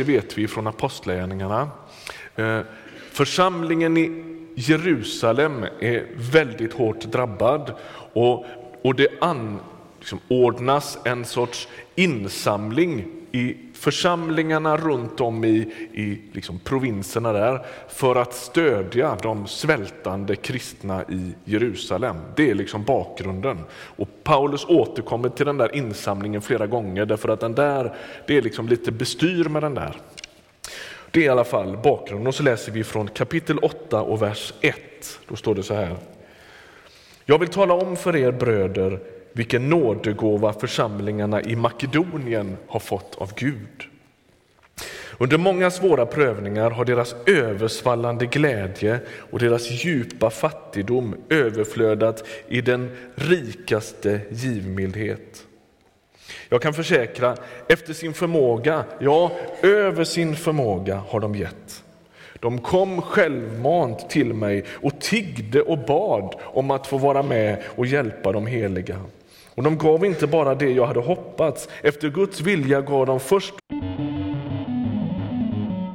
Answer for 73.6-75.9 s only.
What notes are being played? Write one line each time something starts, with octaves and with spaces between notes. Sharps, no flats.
D4
F#2 C#4
C#3 D4
F#2
C#3
G#2 C#4
B3
G#2 A3
G#3
E3
F#3
G#2 C#4
B3
A3
G#2 G#3
F#3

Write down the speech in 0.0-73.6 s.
Det vet vi från apostlagärningarna. Eh, församlingen i Jerusalem är väldigt hårt drabbad och, och det anordnas liksom en sorts insamling i församlingarna runt om i, i liksom provinserna där för att stödja de svältande kristna i Jerusalem. Det är liksom bakgrunden. Och Paulus återkommer till den där insamlingen flera gånger därför att den där, det är liksom lite bestyr med den där. Det är i alla fall bakgrunden och så läser vi från kapitel 8 och vers 1. Då står det så här. Jag vill tala om för er bröder vilken nådegåva församlingarna i Makedonien har fått av Gud. Under många svåra prövningar har deras översvallande glädje och deras djupa fattigdom överflödat i den rikaste givmildhet. Jag kan försäkra, efter sin förmåga, ja, över sin förmåga har de gett. De kom självmant till mig och tiggde och bad om att få vara med och hjälpa de heliga. Och de gav inte bara det jag hade hoppats, efter Guds vilja gav de först